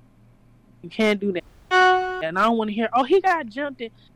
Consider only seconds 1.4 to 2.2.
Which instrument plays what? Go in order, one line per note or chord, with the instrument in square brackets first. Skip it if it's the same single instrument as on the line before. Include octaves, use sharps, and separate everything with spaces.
[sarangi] F#4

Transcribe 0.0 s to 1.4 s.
You can't do that.